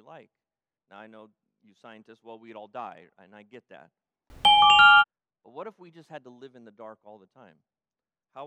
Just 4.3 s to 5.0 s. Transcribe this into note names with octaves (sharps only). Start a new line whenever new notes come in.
G#5 G7
D6
F7
F6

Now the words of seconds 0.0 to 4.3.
like? Now, I know you scientists, well, we'd all die, and I get that.